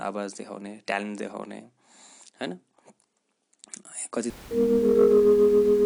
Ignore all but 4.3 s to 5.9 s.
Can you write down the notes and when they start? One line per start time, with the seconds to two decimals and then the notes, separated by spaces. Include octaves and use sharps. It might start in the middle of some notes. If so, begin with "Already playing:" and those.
4.51 G#3 B3 D#4 A#4
4.81 G#4
4.89 A#4
4.95 G#4
5.11 G#4
5.65 G#4